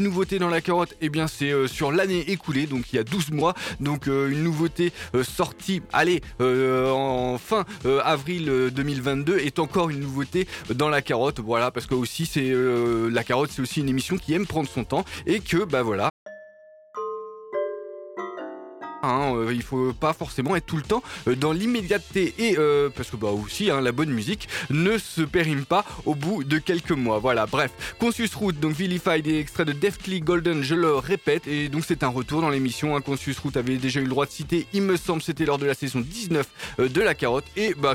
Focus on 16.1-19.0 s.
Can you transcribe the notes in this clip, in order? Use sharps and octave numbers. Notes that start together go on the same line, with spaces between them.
D#5
A4 C6 D#6
F#4 G#4 D5
F4 F#4 A#4 F5 C#6 D#6
C#4 D#4 C5 E5
D4 F5 A#5 D#6